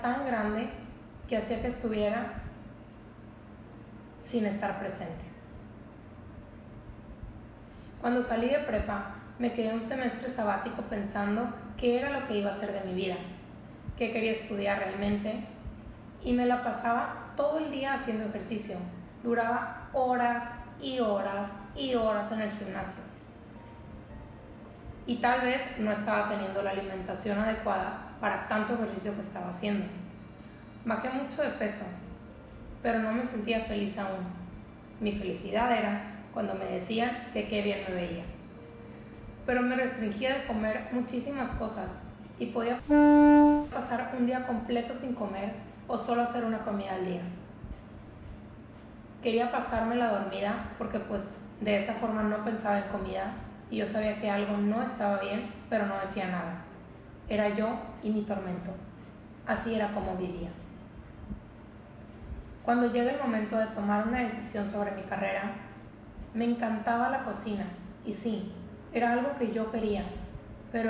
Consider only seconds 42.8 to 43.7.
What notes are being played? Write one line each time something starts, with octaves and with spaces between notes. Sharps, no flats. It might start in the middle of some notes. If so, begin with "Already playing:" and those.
D4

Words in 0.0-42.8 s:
tan grande que hacía que estuviera sin estar presente. Cuando salí de prepa, me quedé un semestre sabático pensando qué era lo que iba a hacer de mi vida, qué quería estudiar realmente, y me la pasaba todo el día haciendo ejercicio. Duraba horas y horas y horas en el gimnasio. Y tal vez no estaba teniendo la alimentación adecuada para tanto ejercicio que estaba haciendo. Bajé mucho de peso, pero no me sentía feliz aún. Mi felicidad era cuando me decían que qué bien me veía. Pero me restringía de comer muchísimas cosas y podía